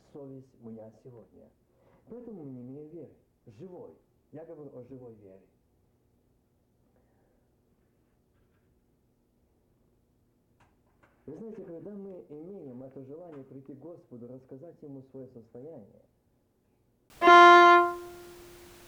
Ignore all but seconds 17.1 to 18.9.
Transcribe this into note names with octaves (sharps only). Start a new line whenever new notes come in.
F4